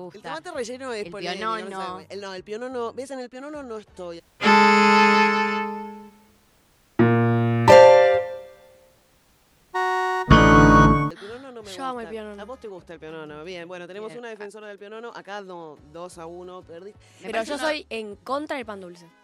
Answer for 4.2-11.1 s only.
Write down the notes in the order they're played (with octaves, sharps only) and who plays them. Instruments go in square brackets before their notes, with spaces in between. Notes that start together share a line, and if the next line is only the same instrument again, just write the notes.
[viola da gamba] G#3 A4
[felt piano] A#2
[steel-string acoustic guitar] G4 C5 F5 [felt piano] D5 A5
[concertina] F#4 A#5
[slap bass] A1 A3 [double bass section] D3 [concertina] D#4 B4 F#6 [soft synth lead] C#6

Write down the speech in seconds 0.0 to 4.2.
gusta. El tomate relleno es El polémico, pionono. el- No, el pionono. ¿Ves? En el pionono no estoy.